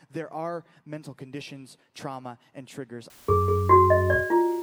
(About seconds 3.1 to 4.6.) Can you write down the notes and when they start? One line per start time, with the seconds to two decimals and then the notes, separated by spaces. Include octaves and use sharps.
3.28 F#2 G#4
3.48 G#4
3.69 F#4
3.90 D#5
4.10 D5
4.30 F4